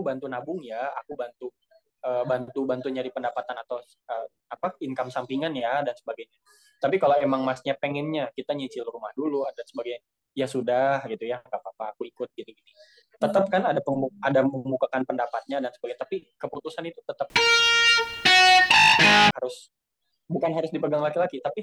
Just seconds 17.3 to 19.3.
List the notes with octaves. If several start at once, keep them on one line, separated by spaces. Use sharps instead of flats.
A#4
F#4
A5 A#5
D#3 G#3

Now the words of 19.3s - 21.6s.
harus bukan harus dipegang laki-laki, tapi